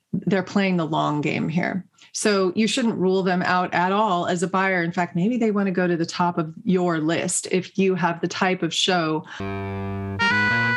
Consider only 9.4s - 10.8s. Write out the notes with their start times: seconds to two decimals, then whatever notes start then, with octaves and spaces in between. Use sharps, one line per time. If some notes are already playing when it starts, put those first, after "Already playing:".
Already playing: G2 G3
10.19 G3 A#4
10.30 G#2 G#3 B4
10.50 A#2 A#3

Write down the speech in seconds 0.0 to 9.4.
they're playing the long game here. So you shouldn't rule them out at all as a buyer. In fact, maybe they want to go to the top of your list if you have the type of show